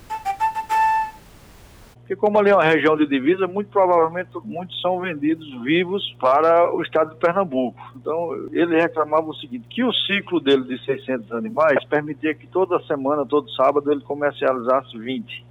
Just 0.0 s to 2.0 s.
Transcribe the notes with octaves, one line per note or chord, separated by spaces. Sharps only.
A5
G5
A5
A5
A5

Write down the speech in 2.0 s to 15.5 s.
Porque como ali é uma região de divisa, muito provavelmente muitos são vendidos vivos para o estado de Pernambuco. Então ele reclamava o seguinte, que o ciclo dele de 600 animais permitia que toda semana, todo sábado, ele comercializasse 20.